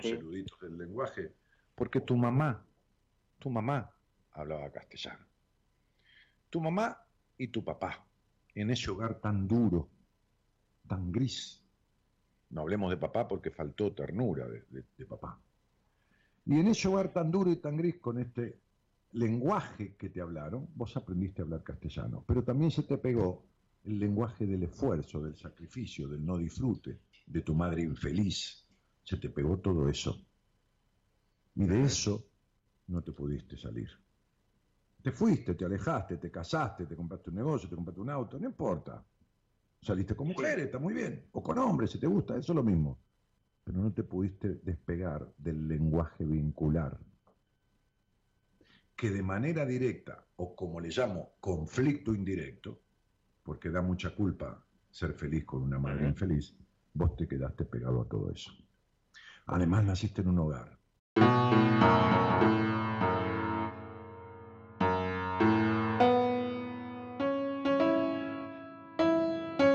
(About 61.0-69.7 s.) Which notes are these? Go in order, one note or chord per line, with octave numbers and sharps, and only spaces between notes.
A2
B2
A2
F#2
F#2
F#2
A2
F#2
F#2
A2
B3
C#4
C#4
E4
E4
C#4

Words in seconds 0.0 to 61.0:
Sí. eruditos del lenguaje, porque tu mamá, tu mamá hablaba castellano. Tu mamá y tu papá, en ese hogar tan duro, tan gris. No hablemos de papá porque faltó ternura de, de- papá. Y en ese hogar tan duro y tan gris, con este lenguaje que te hablaron, vos aprendiste a hablar castellano, pero también se te pegó el lenguaje del esfuerzo, del sacrificio, del no disfrute, de tu madre infeliz. Se te pegó todo eso. Y de eso no te pudiste salir. Te fuiste, te alejaste, te casaste, te compraste un negocio, te compraste un auto, no importa. Saliste con mujeres, está muy bien. O con hombres, si te gusta, eso es lo mismo. Pero no te pudiste despegar del lenguaje vincular. Que de manera directa, o como le llamo, conflicto indirecto, porque da mucha culpa ser feliz con una madre infeliz, vos te quedaste pegado a todo eso. Además, naciste en un hogar